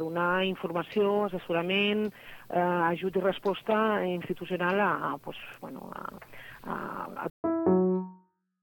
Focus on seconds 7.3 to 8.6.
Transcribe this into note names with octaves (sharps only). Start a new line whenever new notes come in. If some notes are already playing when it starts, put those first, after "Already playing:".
E4
F#3